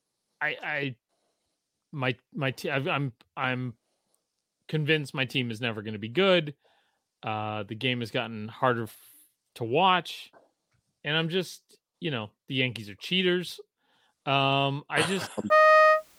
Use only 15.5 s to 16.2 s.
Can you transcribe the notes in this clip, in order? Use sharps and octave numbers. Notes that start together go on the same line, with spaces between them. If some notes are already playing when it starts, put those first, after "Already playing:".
D#5